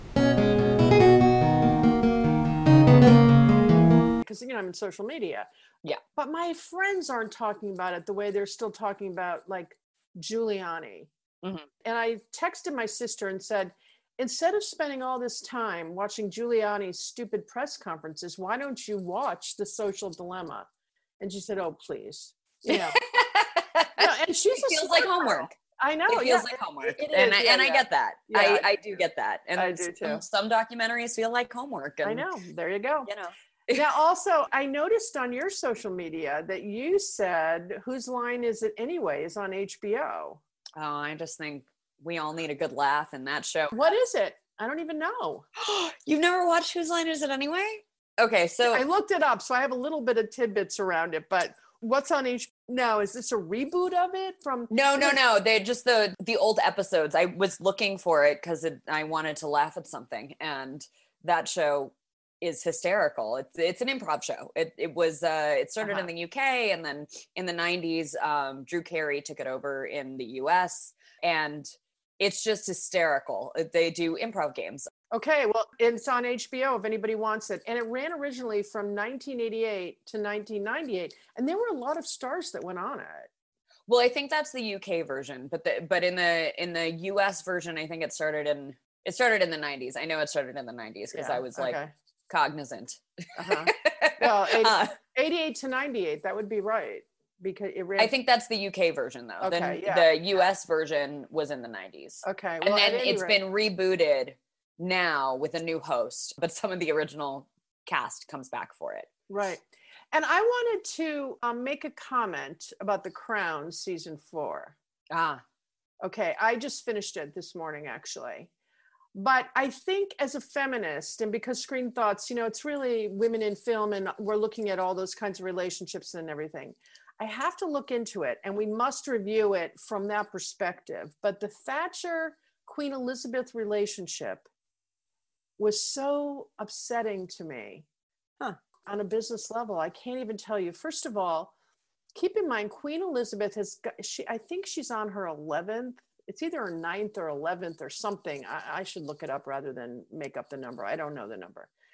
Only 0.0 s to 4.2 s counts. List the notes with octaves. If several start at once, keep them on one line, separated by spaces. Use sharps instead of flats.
B2 C#4
G#3 C#4
B2 C#4
B2 E4
G#4
B2 F#4
B2 F#4
D#3
A#3
A#3
A#3
D#3
D#3
C#3 D#4
C#3 B3
B3
C#3 A#3
C#3
G#3
E3
A#3